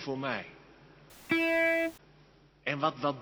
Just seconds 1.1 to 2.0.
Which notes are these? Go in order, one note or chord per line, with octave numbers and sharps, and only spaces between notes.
E4